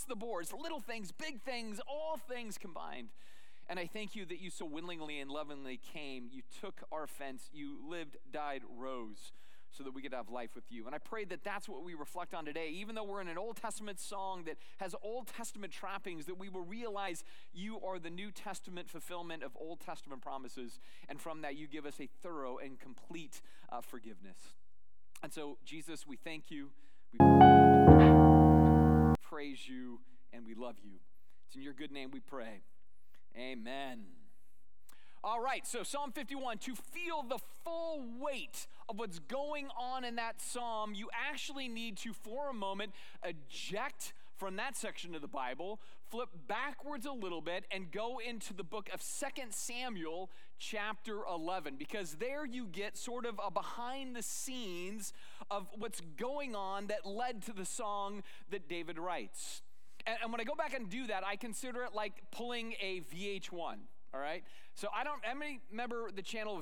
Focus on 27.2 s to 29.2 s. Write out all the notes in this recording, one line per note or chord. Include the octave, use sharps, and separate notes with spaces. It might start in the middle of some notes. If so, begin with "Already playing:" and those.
Already playing: F#2 C#3 F3 G#3 G#5
F#5
D#2 D#3 A#3